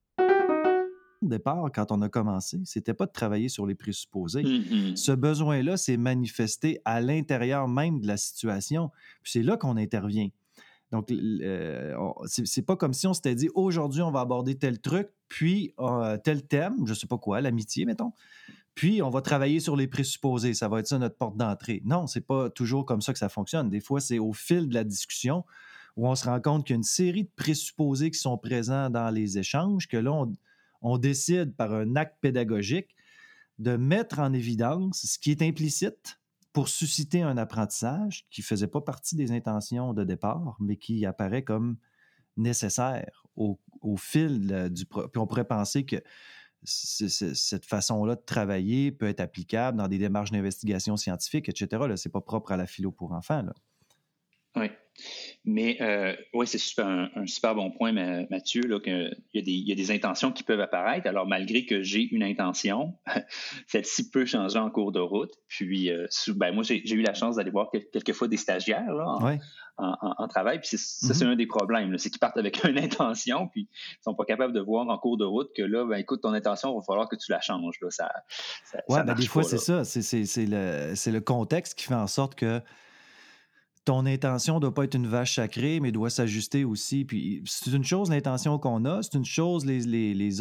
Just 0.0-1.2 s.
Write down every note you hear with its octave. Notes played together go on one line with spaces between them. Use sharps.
F#4
G4
F#4
D#4
F#4